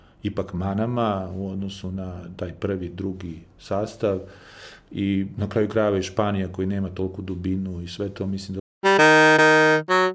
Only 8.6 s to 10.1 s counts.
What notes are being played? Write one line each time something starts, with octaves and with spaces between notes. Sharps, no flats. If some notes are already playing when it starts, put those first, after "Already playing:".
G3
D#3
D#3
F#3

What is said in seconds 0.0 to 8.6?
ipak manama u odnosu na taj prvi, drugi sastav i na kraju krajeva i Španija koji nema toliko dubinu i sve to, mislim da